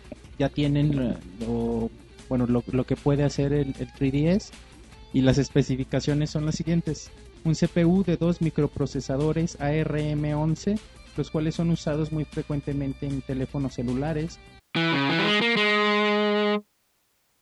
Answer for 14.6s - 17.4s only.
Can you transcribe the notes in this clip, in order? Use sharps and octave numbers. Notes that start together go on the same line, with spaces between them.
E3
C#3
E3
G3
G#3
A#3
G#3